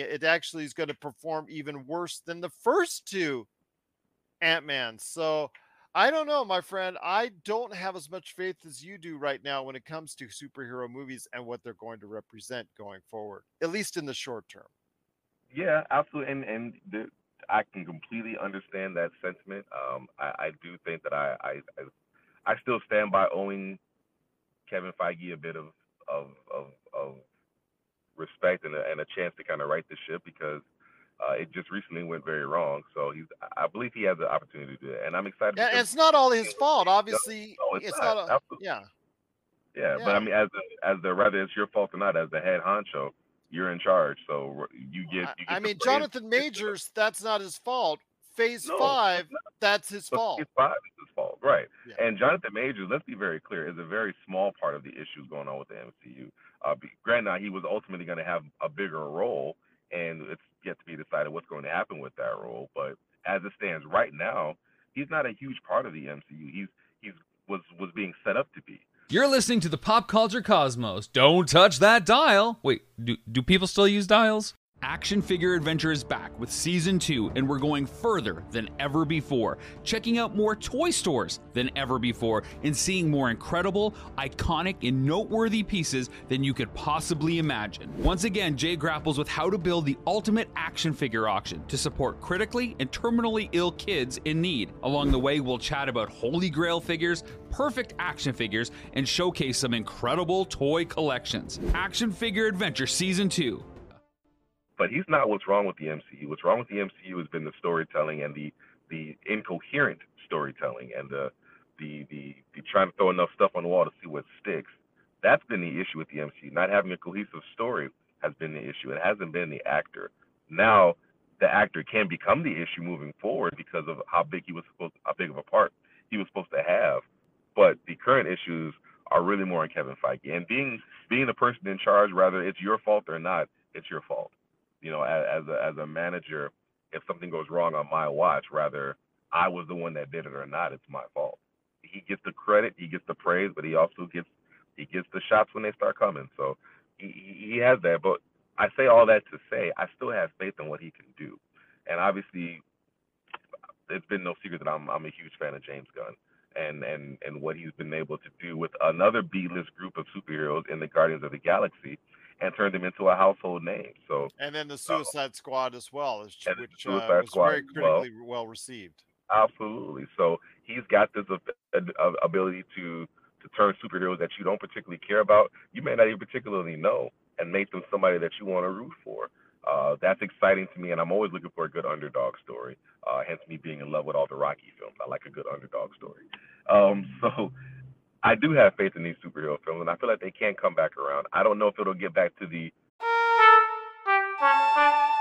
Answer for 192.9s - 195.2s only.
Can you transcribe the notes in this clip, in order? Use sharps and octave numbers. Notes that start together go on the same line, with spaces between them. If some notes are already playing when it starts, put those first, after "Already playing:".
A#4
A4
G4
C#4 A5
D4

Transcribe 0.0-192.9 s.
It actually is going to perform even worse than the first two Ant Man. So I don't know, my friend. I don't have as much faith as you do right now when it comes to superhero movies and what they're going to represent going forward, at least in the short term. Yeah, absolutely, and and the, I can completely understand that sentiment. Um, I, I do think that I, I I I still stand by owing Kevin Feige a bit of of of, of respect and a, and a chance to kind of right the ship because uh, it just recently went very wrong. So he's I believe he has the opportunity to do it, and I'm excited. Yeah, it's not all his fault. Obviously, no, it's it's not. not. a- Absolutely. yeah, Yeah, but I mean, as the, as the rather it's your fault or not, as the head honcho, you're in charge, so you get. You get I mean. Jonathan Majors. That's not his fault. Phase No, it's five. That's his So fault. Phase five is his fault. Right. Yeah. And Jonathan Majors, let's be very clear, is a very small part of the issues going on with the MCU. Uh, be- granted, he was ultimately going to have a bigger role, and it's yet to be decided what's going to happen with that role. But as it stands right now, he's not a huge part of the MCU. He's he's was was being set up to be. You're listening to the Pop Culture Cosmos. Don't touch that dial. Wait, do, do people still use dials? Action Figure Adventure is back with season two, and we're going further than ever before, checking out more toy stores than ever before, and seeing more incredible, iconic, and noteworthy pieces than you could possibly imagine. Once again, Jay grapples with how to build the ultimate action figure auction to support critically and terminally ill kids in need. Along the way, we'll chat about holy grail figures, perfect action figures, and showcase some incredible toy collections. Action Figure Adventure Season 2 but he's not what's wrong with the MCU. What's wrong with the MCU has been the storytelling and the the incoherent storytelling and the the the, the trying to throw enough stuff on the wall to see what sticks. That's been the issue with the MCU. Not having a cohesive story has been the issue. It hasn't been the actor. Now the actor can become the issue moving forward because of how big he was supposed how big of a part he was supposed to have. But the current issues are really more on Kevin Feige. And being being the person in charge, whether it's your fault or not, it's your fault you know, as, as a as a manager, if something goes wrong on my watch, rather I was the one that did it or not, it's my fault. He gets the credit, he gets the praise, but he also gets he gets the shots when they start coming. So he he has that. But I say all that to say I still have faith in what he can do, and obviously it's been no secret that I'm I'm a huge fan of James Gunn and and and what he's been able to do with another B-list group of superheroes in the Guardians of the Galaxy and turned him into a household name. So and then the Suicide uh, Squad as well, which, uh, was very critically well. well. received. Absolutely. So he's got this ability to to turn superheroes that you don't particularly care about, you may not even particularly know, and make them somebody that you want to root for. Uh, that's exciting to me, and I'm always looking for a good underdog story. Uh, hence me being in love with all the Rocky films. I like a good underdog story. Um, so I do have faith in these superhero films, and I feel like they can come back around. I don't know if it'll get back to the